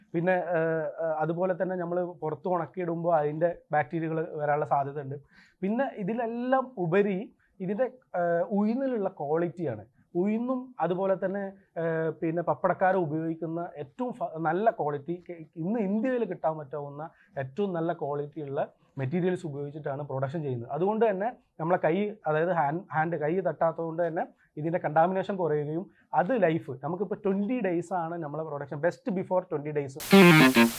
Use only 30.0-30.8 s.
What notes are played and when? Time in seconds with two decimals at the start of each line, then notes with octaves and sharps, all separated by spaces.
30.12 G3
30.22 F3
30.31 D#3
30.40 C3
30.56 A#2